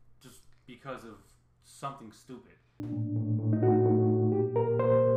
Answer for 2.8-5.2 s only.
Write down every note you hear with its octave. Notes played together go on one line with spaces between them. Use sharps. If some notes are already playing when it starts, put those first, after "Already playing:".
Already playing: A#2 D4
A2
A2
A2
D#4
A2 F#4
A2
A2
A#2 G4
A#2 A#4
A#2 C5